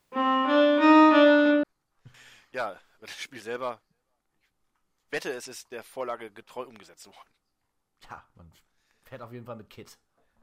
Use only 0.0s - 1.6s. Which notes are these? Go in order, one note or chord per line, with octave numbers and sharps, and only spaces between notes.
C4
D4
D#4
D4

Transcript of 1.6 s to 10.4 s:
Ja, das Spiel selber, ich wette, es ist der Vorlage getreu umgesetzt worden. Ja, man fährt auf jeden Fall mit Kit.